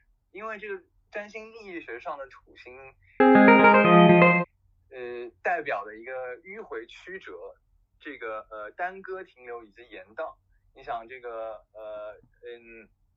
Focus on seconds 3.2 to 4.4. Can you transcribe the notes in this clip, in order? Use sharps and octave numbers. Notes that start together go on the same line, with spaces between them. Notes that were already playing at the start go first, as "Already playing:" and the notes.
Already playing: C4 G#4
G#3
A#4
G#3 A#4
C5
F3 D#5
F3
C5